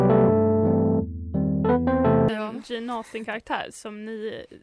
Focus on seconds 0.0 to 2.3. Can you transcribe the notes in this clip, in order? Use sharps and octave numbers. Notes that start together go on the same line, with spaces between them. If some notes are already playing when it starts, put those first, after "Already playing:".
Already playing: C2 C3 F#3 G3 B3 G4 B4
A3 A4
G2
E3 G3 C4
E2
D#3 G3 C4
A4
E2 B3 B4
C4 C5
C3 E3 A3 A4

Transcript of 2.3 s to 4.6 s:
en Jane Austen-karaktär som ni